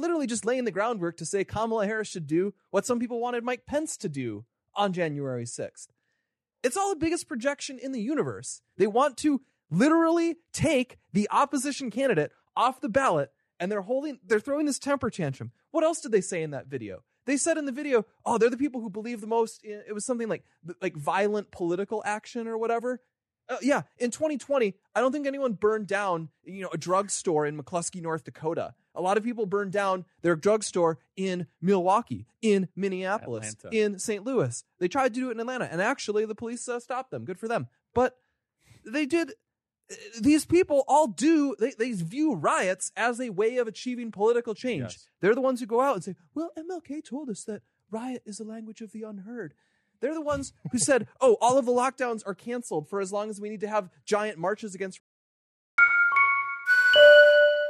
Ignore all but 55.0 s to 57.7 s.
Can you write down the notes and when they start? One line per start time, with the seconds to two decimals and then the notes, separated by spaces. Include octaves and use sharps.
55.78 F6 C#7
56.12 C#6 C#7
56.67 F#6
56.93 D5 F#7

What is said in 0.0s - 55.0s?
literally just laying the groundwork to say Kamala Harris should do what some people wanted Mike Pence to do on January 6th. It's all the biggest projection in the universe. They want to literally take the opposition candidate off the ballot and they're holding, they're throwing this temper tantrum. What else did they say in that video? They said in the video, oh, they're the people who believe the most. In, it was something like, like violent political action or whatever. Uh, yeah. In 2020, I don't think anyone burned down, you know, a drugstore in McClusky, North Dakota. A lot of people burned down their drugstore in Milwaukee, in Minneapolis, Atlanta. in St. Louis. They tried to do it in Atlanta and actually the police uh, stopped them. Good for them. But they did these people all do they, they view riots as a way of achieving political change. Yes. They're the ones who go out and say, "Well, MLK told us that riot is the language of the unheard." They're the ones who said, "Oh, all of the lockdowns are canceled for as long as we need to have giant marches against